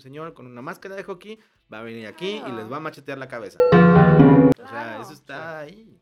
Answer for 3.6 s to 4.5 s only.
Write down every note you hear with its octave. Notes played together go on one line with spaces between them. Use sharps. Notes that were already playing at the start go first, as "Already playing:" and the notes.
Already playing: B4
F3 G#4
D#2
C#3 C4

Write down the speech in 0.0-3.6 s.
señor con una máscara de hockey va a venir aquí y les va a machetear la cabeza.